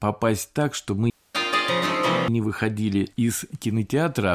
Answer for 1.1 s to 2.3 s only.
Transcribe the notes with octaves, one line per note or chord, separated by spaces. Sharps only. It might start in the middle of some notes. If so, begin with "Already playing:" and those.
F4 A#4 D#5 F5 G5
G#4 D5 D#5 F5
C#3 F3 A#5
G#3 A3 D#4 F4
C3 E3 F3 G3 A#3 C4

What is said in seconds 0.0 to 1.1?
попасть так, что мы